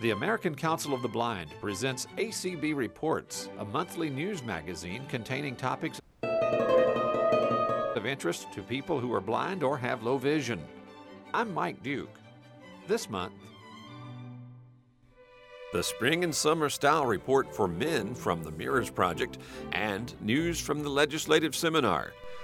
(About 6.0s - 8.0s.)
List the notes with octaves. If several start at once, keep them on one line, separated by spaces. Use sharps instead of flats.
E5
D#5
D#5
C#5
C5
D#5
E5
D#5
E5
D#5
C#5
D#5
C#5